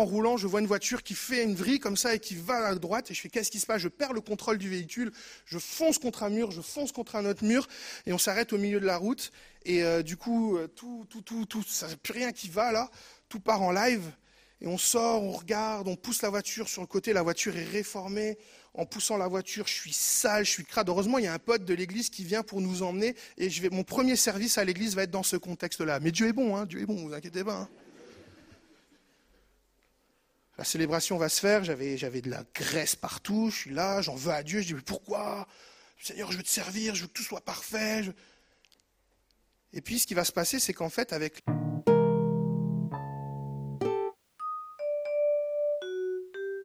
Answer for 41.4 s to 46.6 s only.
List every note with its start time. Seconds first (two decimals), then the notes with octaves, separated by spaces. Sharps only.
41.47 A#2 D3 D#3
41.87 C3 E3 G#3 A#4
42.91 C#2 A5
43.81 G4 A4
44.40 D#6
44.79 D5
45.05 D5
45.82 F#4
46.34 G4